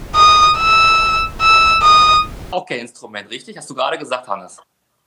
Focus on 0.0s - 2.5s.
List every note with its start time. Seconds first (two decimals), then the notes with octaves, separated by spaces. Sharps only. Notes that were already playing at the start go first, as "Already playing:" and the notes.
0.16 D#6
0.58 E6
1.41 E6
1.83 D#6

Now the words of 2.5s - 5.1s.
auch kein Instrument, richtig? Hast du gerade gesagt, Hannes?